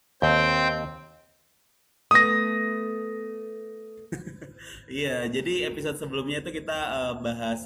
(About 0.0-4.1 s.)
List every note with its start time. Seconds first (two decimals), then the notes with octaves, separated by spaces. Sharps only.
0.22 D#2 C4 G5
2.11 A3 B3 D#6 A#6